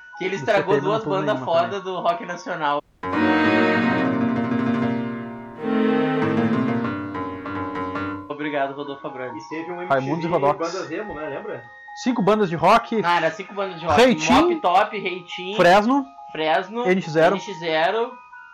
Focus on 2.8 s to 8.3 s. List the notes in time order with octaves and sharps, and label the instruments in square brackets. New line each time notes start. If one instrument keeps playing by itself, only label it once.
[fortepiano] F#2
[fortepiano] G2 [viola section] F#3 A#3 D#4
[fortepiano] A2
A#2
C3
A#2
C3
A#2
C3
A#2
C3
A#2
C3
A#2
C3
A#2
C3
A#2
[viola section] D#3 A3 C4
[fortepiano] A2
A#2
C3
A#2
G2
F#2
G2
F#2
F#2
G2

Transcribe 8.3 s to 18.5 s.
Obrigado, Rodolfo Abrantes. E teve um e MTV Rodox. Bandas Emo, né? Lembra? Cinco bandas de rock. Ah, era cinco bandas de rock. Reitinho, Mop Top, Reitinho, Fresno. Fresno, NX0. NX0,